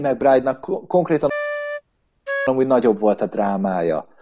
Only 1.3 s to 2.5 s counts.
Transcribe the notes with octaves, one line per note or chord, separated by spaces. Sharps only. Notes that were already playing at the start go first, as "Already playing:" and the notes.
Already playing: D5
C#5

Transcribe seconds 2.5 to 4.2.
amúgy nagyobb volt a drámája.